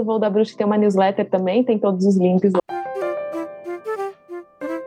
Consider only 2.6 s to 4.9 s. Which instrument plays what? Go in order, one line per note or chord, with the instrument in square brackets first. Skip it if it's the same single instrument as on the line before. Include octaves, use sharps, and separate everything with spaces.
[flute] F4 [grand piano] G5
[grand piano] C5
[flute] G4
[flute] F4 [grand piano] D5
[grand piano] D5
[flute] E4 [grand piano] D5
[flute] F4
A4
G4
F4
[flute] D4 [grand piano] C5
[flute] E4